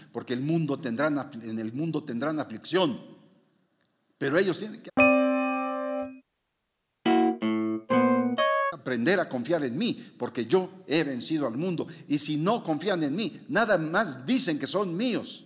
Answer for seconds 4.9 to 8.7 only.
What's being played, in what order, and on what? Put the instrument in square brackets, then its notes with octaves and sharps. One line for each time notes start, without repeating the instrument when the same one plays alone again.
[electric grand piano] C4 D5 D#7
[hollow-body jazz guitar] A#3 E4 F#4
A2
[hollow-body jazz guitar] A#2 B3 [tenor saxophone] C5
[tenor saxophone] C#5 [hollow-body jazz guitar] D#5